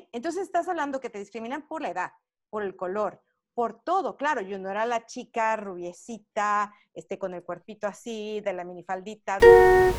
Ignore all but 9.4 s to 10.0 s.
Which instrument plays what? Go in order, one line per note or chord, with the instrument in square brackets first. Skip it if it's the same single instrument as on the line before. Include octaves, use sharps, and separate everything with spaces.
[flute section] F#4 [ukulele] A#4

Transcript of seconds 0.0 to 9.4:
Entonces estás hablando que te discriminan por la edad por el color, por todo. Claro, yo no era la chica rubiecita, este, con el cuerpito así, de la minifaldita,